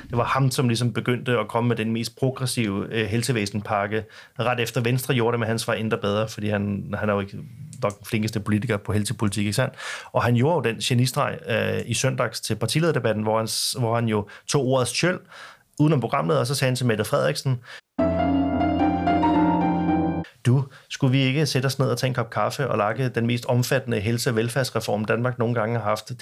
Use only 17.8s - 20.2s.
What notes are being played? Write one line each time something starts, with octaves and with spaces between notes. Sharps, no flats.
F2 E5
F5
C#3
F2
F5
F3 G5
G2 F5
A#5
F3 A5
F1 G5
E3 G5